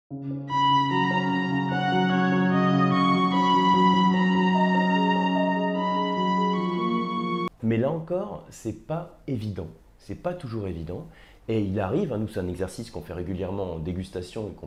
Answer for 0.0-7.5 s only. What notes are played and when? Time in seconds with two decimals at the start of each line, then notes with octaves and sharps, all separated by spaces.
0.10 C#3
0.31 C#4
0.50 C#3 B5
0.70 C#3
0.91 F#3 A#5
1.11 C#4
1.31 C#3 A#5
1.52 C#3
1.71 C#4 F#5
1.92 F#3
2.12 C#3 C#5
2.32 F#3
2.52 C#3 D#5
2.73 C#3
2.93 C#3 C#6
3.13 F#3
3.33 C#4 B5
3.54 F#3
3.74 F#3
3.94 F#3
4.14 C#4 A#5
4.35 F#3
4.55 D#5
4.75 C#4
4.95 G#4
5.15 C#4
5.35 D#5
5.55 G#4
5.75 C#4 B5
5.96 G#4
6.16 F#3 B5
6.37 G#4
6.56 F3 C#6
6.77 A#3
6.96 A#3
7.17 F3